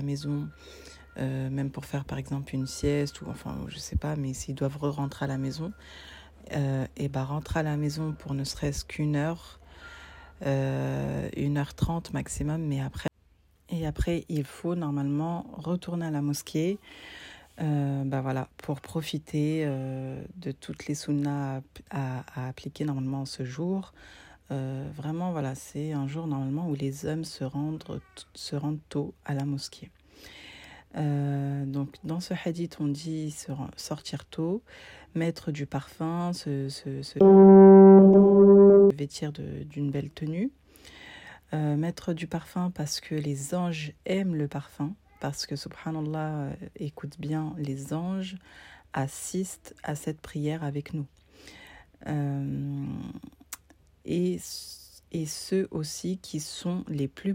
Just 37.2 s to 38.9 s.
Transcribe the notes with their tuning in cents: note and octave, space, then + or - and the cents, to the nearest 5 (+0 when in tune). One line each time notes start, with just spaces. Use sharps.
G3 -20
G3 +25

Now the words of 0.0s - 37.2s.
maison, même pour faire par exemple une sieste, ou enfin, je sais pas, mais s'ils doivent rentrer à la maison, euh, et ben rentrer à la maison pour ne serait-ce qu'une heure, euh, une heure trente maximum, mais après. Et après, il faut normalement retourner à la mosquée euh, bah voilà, pour profiter euh, de toutes les sunnas à, appliquer normalement ce jour. Euh, vraiment, voilà, c'est un jour normalement où les hommes se rendent, se rendent tôt à la mosquée. Donc, dans ce hadith, on dit sortir tôt, mettre du parfum, se, se,